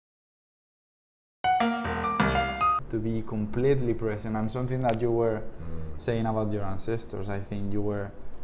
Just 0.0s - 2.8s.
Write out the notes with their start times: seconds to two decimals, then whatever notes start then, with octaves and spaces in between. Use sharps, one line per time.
1.44 F#5
1.60 A#3
1.84 E1
2.04 D6
2.20 C2
2.35 F5
2.61 D#6